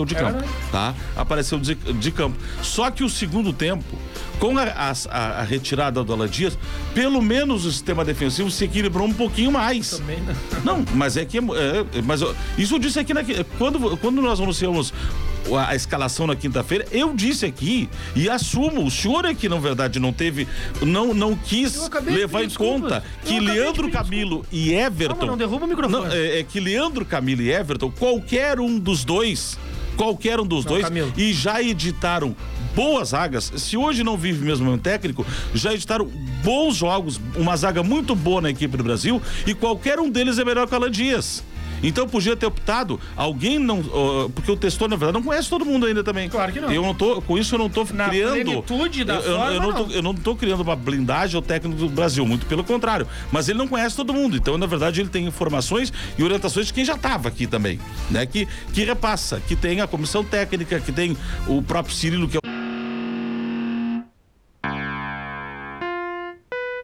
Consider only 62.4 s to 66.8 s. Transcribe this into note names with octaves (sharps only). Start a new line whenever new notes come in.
A#3 F#4
C#2
F4
B4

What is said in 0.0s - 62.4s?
de campo, tá? Apareceu de, de campo. Só que o segundo tempo, com a, a, a retirada do Alan Dias, pelo menos o sistema defensivo se equilibrou um pouquinho mais. Também, né? Não, mas é que. É, mas isso eu disse aqui na, quando, quando nós anunciamos a, escalação na quinta-feira, eu disse aqui e assumo, o senhor é que na verdade não teve, não, não quis levar em conta que Leandro Camilo e Everton. Calma, não derruba o microfone. Não, é, é que Leandro Camilo e Everton, qualquer um dos dois qualquer um dos não, dois Camilo. e já editaram boas zagas. Se hoje não vive mesmo um técnico, já editaram bons jogos, uma zaga muito boa na equipe do Brasil e qualquer um deles é melhor que o Alan Dias. Então podia ter optado, alguém não. Uh, porque o testou, na verdade, não conhece todo mundo ainda também. Claro que não. Eu não tô, com isso eu não tô Na criando. plenitude da eu, eu- forma, eu não, tô, eu não tô criando uma blindagem ao técnico do Brasil, muito pelo contrário. Mas ele não conhece todo mundo. Então, na verdade, ele tem informações e orientações de quem já estava aqui também. Né? Que, que repassa, que tem a comissão técnica, que tem o próprio Cirilo, que é